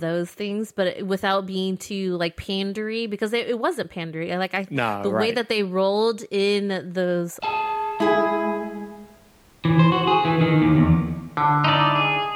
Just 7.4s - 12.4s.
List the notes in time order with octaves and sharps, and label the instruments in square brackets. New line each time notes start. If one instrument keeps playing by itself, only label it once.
[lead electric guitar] G#4 A5
[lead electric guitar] G#3 [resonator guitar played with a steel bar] E4 G#4
[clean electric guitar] E3
C5
F#4
G#4
E3
D#3
D#2
E2
[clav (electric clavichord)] D3
[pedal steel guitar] D#4 E4 D5
G#4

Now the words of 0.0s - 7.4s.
those things, but it, without being too like pandery because it, it wasn't pandery. Like I, No, the way that they rolled in those